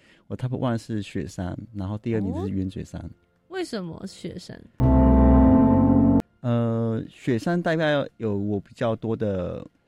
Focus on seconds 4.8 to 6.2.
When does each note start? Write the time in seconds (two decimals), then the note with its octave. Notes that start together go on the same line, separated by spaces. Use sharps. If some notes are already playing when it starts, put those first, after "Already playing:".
Already playing: C2 B2 A3 C4
5.49 F#1 F#2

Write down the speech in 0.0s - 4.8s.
我 Top One 是雪山，然后第二名是冤嘴山。为什么雪山？